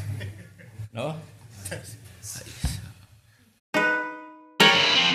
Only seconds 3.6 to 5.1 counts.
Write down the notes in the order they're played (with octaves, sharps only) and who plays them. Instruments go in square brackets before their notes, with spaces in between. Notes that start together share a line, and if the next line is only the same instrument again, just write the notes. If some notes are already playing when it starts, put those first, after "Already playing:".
[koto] D#4 B4
[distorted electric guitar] G3 [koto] A#4 C#5 G5
[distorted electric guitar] G2 E4
F3 C4